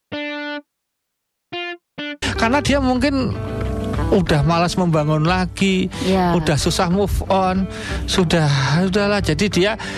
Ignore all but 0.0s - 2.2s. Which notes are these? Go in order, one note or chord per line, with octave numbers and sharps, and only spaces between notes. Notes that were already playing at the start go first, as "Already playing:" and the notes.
D4
F4
D4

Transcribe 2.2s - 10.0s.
Karena dia mungkin udah malas membangun lagi, Ya. udah susah move on, sudah udahlah. Jadi dia,